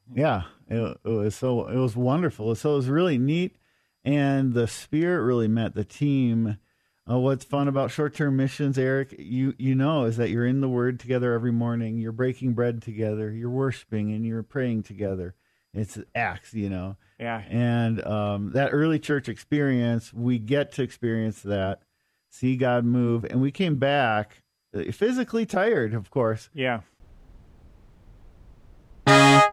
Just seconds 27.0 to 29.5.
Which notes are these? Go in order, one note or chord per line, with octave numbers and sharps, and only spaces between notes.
C#3 G#4 D#5